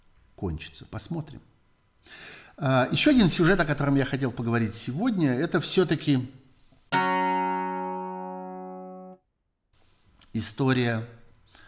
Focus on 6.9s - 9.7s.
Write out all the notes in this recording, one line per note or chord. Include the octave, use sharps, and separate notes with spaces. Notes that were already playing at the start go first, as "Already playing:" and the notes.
F#3 C#4